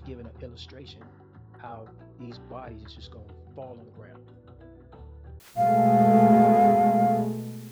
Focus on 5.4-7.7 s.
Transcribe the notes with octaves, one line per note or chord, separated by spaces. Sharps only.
B2 G#3 A3 F5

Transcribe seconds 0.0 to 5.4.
giving an illustration how these bodies is just gonna fall on the ground.